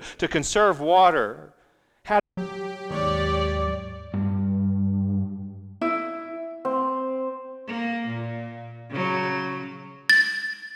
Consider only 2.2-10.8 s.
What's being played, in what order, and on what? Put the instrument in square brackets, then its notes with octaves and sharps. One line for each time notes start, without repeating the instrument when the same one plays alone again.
[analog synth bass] F#3 [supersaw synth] G4
[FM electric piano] D#2 G#2 [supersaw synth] G4 C#5 [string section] D5
[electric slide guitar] G2
[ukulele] E4
[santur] C4
[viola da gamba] A#3
A#2
C#3 F#3
[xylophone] A6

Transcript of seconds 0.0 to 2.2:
to conserve water, how